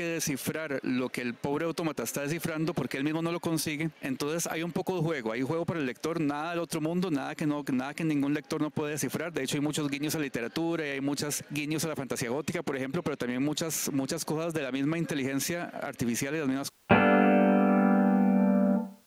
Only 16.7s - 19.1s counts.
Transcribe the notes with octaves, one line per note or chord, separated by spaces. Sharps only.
G3 A#3 B3 D4 A4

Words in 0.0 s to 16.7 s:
descifrar lo que el pobre autómata está descifrando porque él mismo no lo consigue, entonces hay un poco de juego, hay juego para el lector, nada del otro mundo, nada que, no, nada que ningún lector no puede descifrar. De hecho, hay muchos guiños a literatura y hay muchos guiños a la fantasía gótica, por ejemplo, pero también muchas, muchas cosas de la misma inteligencia artificial y las mismas